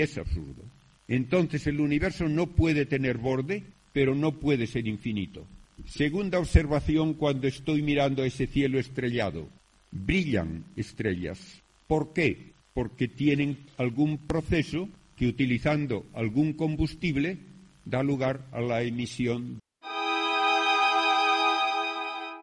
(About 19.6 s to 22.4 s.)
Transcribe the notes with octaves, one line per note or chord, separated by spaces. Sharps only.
E4 G#4 G5 D#6